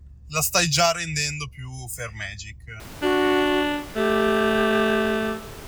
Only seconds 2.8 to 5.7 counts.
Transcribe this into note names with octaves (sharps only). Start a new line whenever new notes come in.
D4 F#4
A3 G4